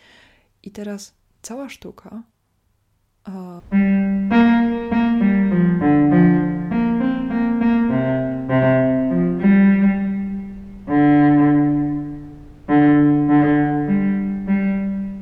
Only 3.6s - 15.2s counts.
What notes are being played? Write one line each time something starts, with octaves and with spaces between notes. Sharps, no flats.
G3
A#3
A#3
G3
F3
D3
F3
A#3
C4
A#3
A#3
C3
C3
F3
G3
D3
D3
D3
G3
G3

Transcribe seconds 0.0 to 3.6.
I teraz cała sztuka e,